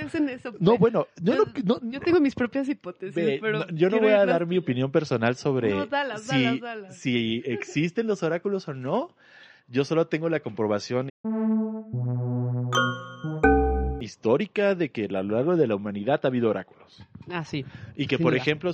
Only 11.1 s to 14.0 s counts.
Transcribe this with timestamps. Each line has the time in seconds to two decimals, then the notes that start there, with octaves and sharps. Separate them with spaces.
11.24 A3
11.93 B2
12.73 C5 C#6 D#6
13.24 D#3
13.43 C2 C#4 A4